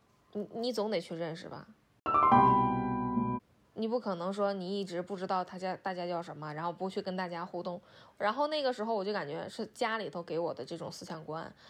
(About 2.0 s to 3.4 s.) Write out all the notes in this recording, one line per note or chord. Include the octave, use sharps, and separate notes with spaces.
E6
D6
C6
C2 B2 G5 B5
B2